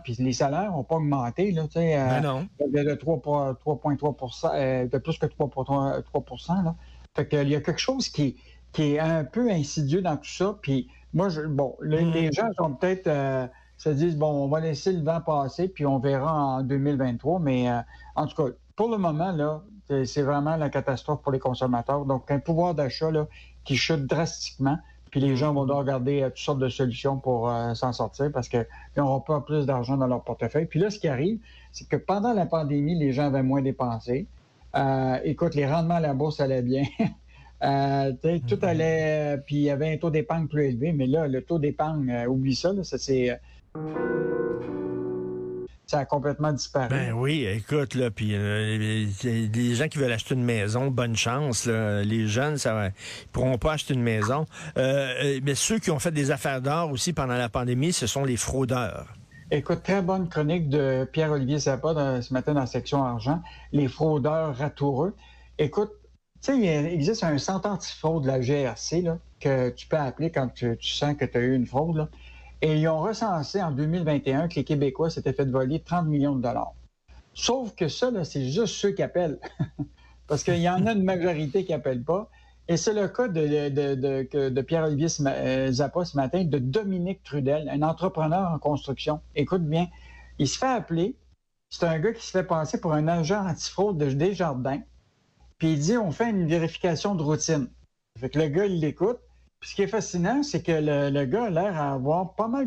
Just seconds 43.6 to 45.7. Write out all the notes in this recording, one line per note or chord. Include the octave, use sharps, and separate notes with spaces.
D#3
F#3 B3 F4 A#4
D#3
F#3 B3 F4 A#4
B2
F#3 D4
B2
F#3